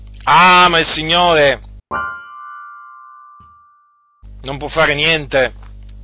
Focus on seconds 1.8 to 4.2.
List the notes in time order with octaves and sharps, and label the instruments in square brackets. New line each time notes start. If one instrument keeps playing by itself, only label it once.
[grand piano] C6 D6 F6 F#6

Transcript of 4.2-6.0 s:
non può fare niente